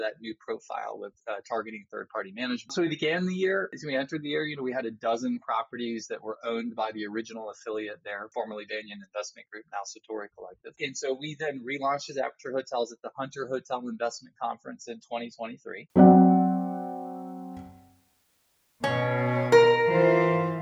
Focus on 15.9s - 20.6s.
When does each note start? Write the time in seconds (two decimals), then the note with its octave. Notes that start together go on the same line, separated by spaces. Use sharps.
15.96 F#3 C4 D5 F#5
18.84 B2 C#4
19.52 A#4
19.87 E3 F4 C5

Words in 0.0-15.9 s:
that new profile with uh, targeting third party management. So we began the year, as we entered the year, you know, we had a dozen properties that were owned by the original affiliate there, formerly Banyan Investment Group, now Satori Collective. And so we then relaunched as Aperture Hotels at the Hunter Hotel Investment Conference in 2023.